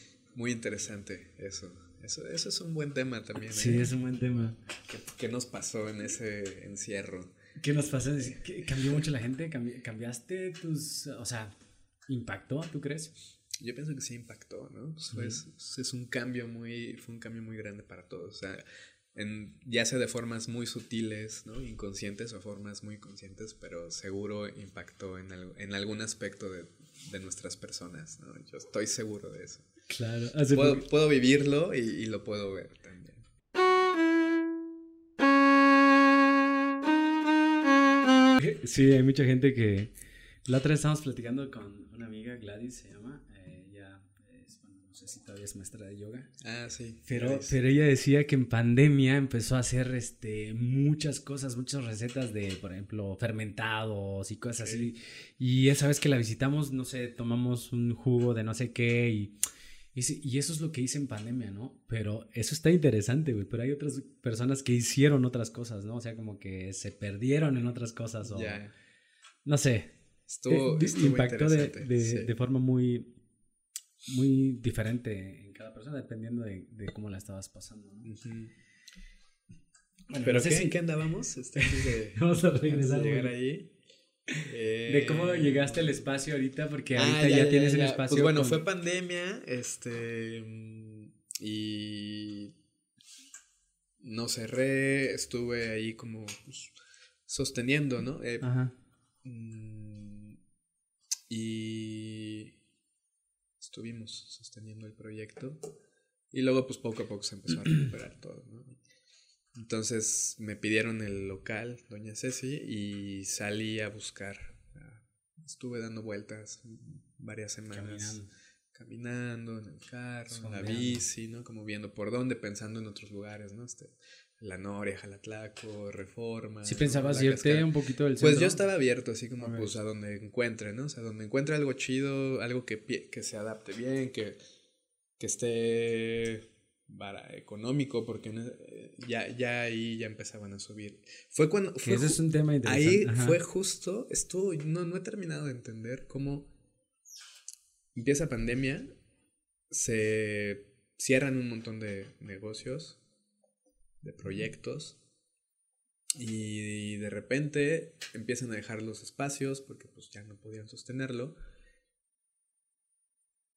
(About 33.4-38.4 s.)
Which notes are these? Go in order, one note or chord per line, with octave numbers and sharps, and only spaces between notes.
F#4
E4
C#4
D#4
D#4
C#4
C4